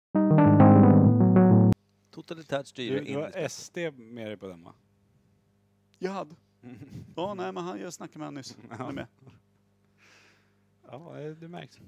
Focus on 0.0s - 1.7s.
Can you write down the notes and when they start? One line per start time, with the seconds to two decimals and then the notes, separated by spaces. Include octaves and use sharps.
0.15 G3 D#4
0.31 D#3
0.38 D4
0.46 G#2
0.60 G#2 C4
0.76 G3
0.83 B3
0.91 D#3
1.06 A2
1.20 F#3
1.36 F#3
1.51 A2